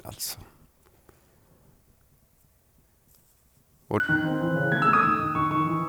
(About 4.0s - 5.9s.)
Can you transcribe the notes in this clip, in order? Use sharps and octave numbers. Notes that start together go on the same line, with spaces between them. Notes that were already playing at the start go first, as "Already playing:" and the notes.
Already playing: F#6
D#3
C4
E3
C#3
A3 G#6
E6
A3
D#6
D#3
D#3
D#3 C#6
D#3 C#6
E3